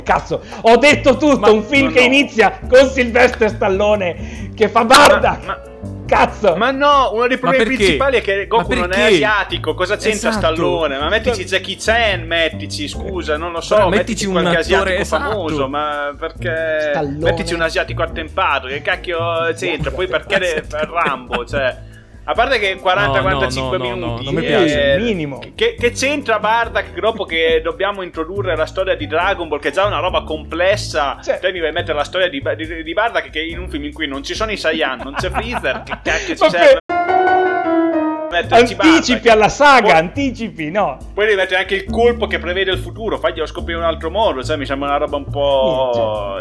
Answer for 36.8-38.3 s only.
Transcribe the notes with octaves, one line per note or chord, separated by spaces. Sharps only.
F4 F5
F#4 F#5
F#4 F#5
F4 F5
E4 E5
D#4 D#5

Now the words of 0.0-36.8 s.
Cazzo, ho detto tutto, Ma- un film ma che no. inizia con Sylvester Stallone che fa Bardak. Ma- Cazzo! Ma no, uno dei problemi principali è che Goku non è asiatico. Cosa c'entra Esatto. Stallone? Ma mettici Jackie Chan, mettici, scusa, non lo so. Però mettici, mettici un asiatico esatto. famoso, ma perché. Stallone. Mettici un asiatico attempato. Che cacchio c'entra? Poi perché per Rambo? Cioè. A parte che 40-45 No, no, no, no, minuti. non mi eh, piace. Minimo. Che, che c'entra Bardak dopo che dobbiamo introdurre la storia di Dragon Ball, che è già una roba complessa? Cioè- Te mi vai a mettere la storia di, di, di Bardak che in un film in cui non ci sono i Saiyan, non c'è Freezer, che cacchio ci serve